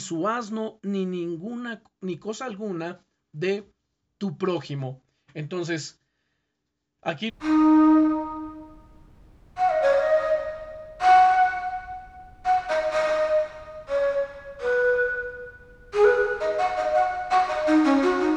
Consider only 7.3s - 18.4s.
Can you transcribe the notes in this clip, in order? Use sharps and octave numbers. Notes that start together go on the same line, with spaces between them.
D#4
F#5
D#5
C#5
D#5
F#5
F#5
D#5
D#5
C#5
B4
G#4
B4
D#5
F#5
D#5
F#5
F#5
D#5
D#4
C#4
F#4
D#4